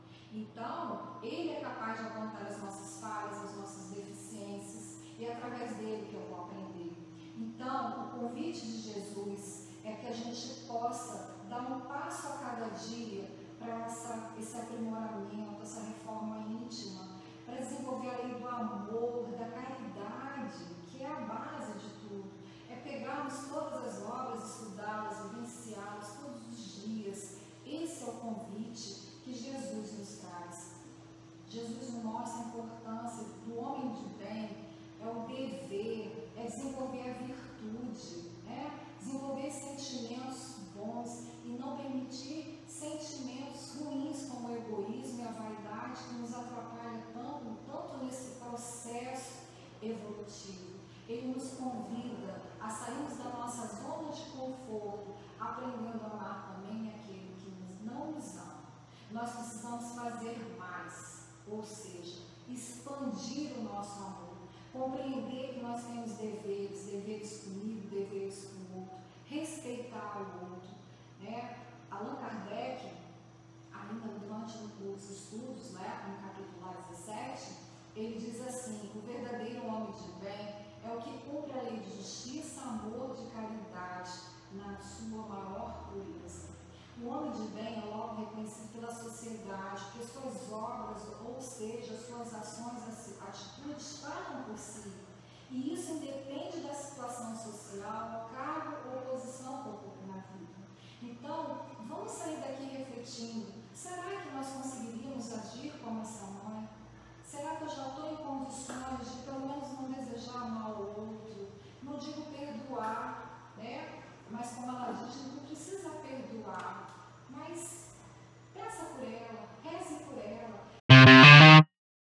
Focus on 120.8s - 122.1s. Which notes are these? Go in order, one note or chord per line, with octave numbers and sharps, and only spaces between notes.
C3
C3
D3
D#3